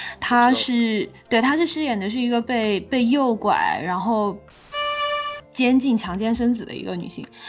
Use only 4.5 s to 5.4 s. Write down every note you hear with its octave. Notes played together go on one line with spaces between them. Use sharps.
D5